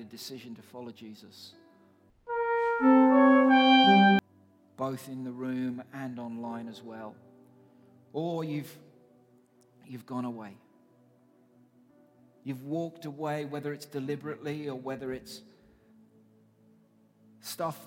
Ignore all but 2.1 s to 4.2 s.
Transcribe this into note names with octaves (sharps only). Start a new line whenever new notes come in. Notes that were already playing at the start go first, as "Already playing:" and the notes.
A#4
C4 A4
C#5
G5
G3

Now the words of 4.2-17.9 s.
both in the room and online as well. Or you've, you've gone away. You've walked away, whether it's deliberately or whether it's stuff